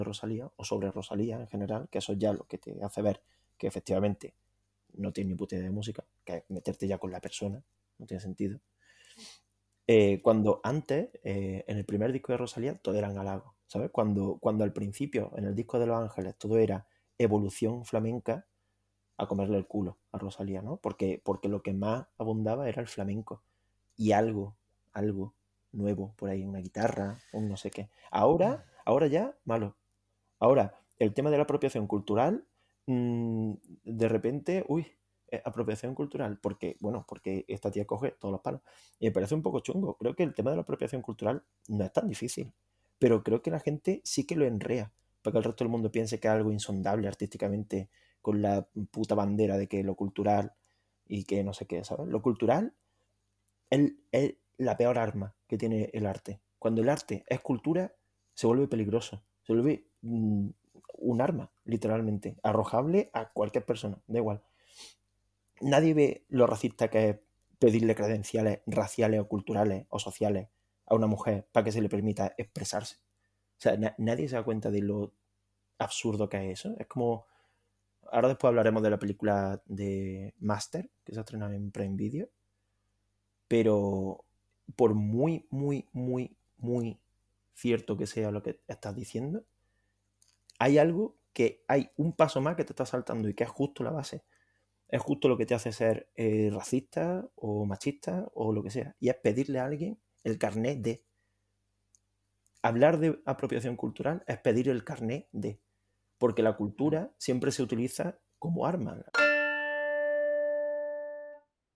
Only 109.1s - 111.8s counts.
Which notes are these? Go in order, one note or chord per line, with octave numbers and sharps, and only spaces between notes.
D4 F6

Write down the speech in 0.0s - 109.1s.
Rosalía, o sobre Rosalía en general, que eso ya lo que te hace ver que efectivamente no tiene ni puta idea de música, que meterte ya con la persona, no tiene sentido. Eh, cuando antes, eh, en el primer disco de Rosalía, todo eran halagos, ¿sabes? Cuando, cuando al principio, en el disco de Los Ángeles, todo era evolución flamenca, a comerle el culo a Rosalía, ¿no? Porque, porque lo que más abundaba era el flamenco. Y algo, algo nuevo por ahí, una guitarra, un no sé qué. Ahora, ahora ya, malo. Ahora, el tema de la apropiación cultural, mm, de repente, uy, eh, apropiación cultural, porque, bueno, porque esta tía coge todos los palos. Y me parece un poco chungo. Creo que el tema de la apropiación cultural no es tan difícil, pero creo que la gente sí que lo enrea, para que el resto del mundo piense que es algo insondable artísticamente, con la puta bandera de que lo cultural y que no sé qué, ¿sabes? Lo cultural, el, la peor arma que tiene el arte. Cuando el arte es cultura, se vuelve peligroso, se vuelve mm, un arma, literalmente, arrojable a cualquier persona, da igual. Nadie ve lo racista que es pedirle credenciales raciales o culturales o sociales a una mujer para que se le permita expresarse. O sea, nadie se da cuenta de lo absurdo que es eso. Es como. Ahora después hablaremos de la película de Master, que se ha estrenado en Prime Video. Pero por muy, muy, muy, muy cierto que sea lo que estás diciendo, hay algo que hay un paso más que te está saltando y que es justo la base. Es justo lo que te hace ser eh, racista o machista o lo que sea. Y es pedirle a alguien el carnet de. Hablar de apropiación cultural es pedir el carnet de. Porque la cultura siempre se utiliza como arma.